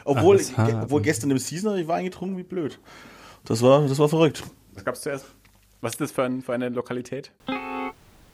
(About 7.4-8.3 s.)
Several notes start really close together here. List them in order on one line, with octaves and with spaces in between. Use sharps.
C4 G#4 F#4 A4